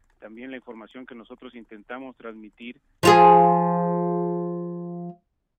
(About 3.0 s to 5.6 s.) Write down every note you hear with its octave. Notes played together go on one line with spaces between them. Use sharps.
F3 F4 G#4